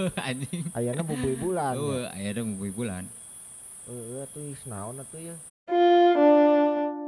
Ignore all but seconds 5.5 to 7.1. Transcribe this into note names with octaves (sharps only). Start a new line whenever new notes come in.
F4
D4